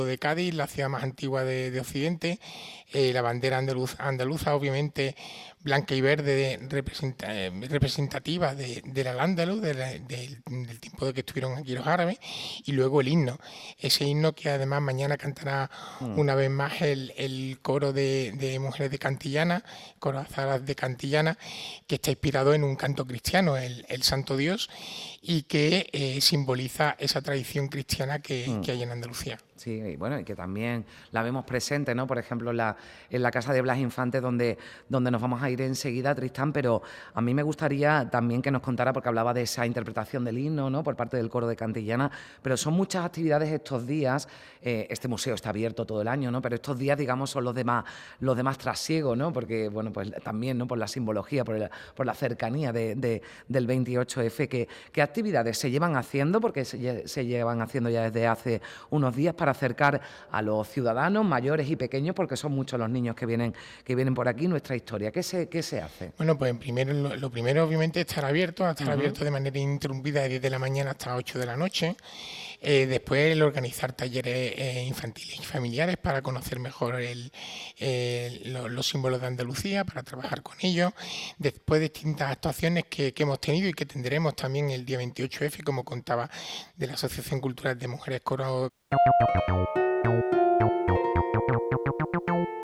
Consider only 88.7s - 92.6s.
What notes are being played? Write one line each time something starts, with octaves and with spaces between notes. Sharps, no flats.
C#3 F5
C3
A#2 D#5
C#5
F#2
D#5
F#2 A4
F#4
A#2 F#4
F4
A2 A4
F#2 A#4
C5
A#4
F2 A#4
A2
C3
A#2
C3
C#3
D#3
F3
F3 A4